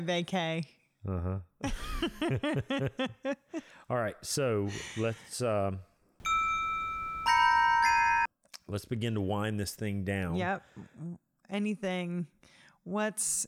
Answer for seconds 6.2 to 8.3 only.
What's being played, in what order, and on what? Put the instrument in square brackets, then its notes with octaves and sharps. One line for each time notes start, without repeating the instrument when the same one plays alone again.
[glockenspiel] E6 D7
A#5 B5 G6 A#6 C#7
G#6 A6 C7 D#7